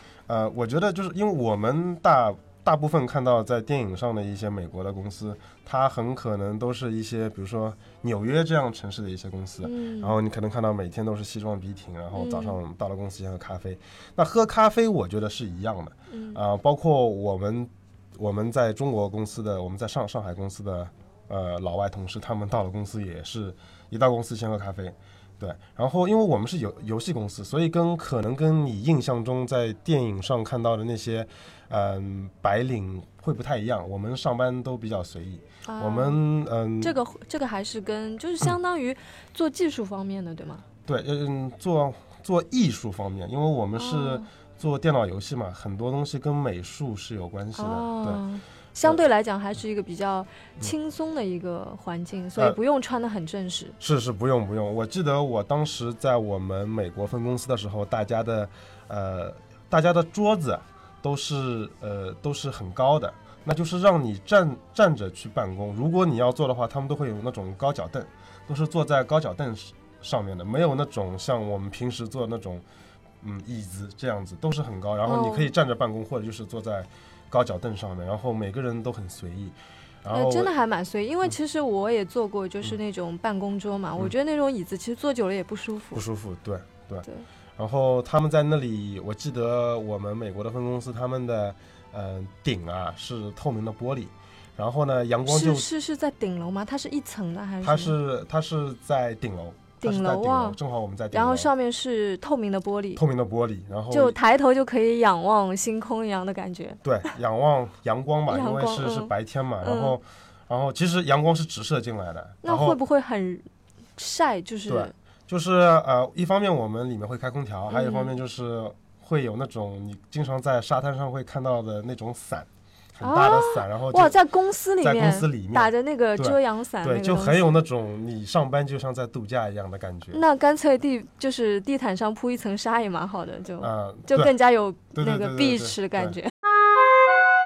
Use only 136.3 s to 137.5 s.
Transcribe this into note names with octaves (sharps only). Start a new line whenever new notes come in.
G#4
C5
F#5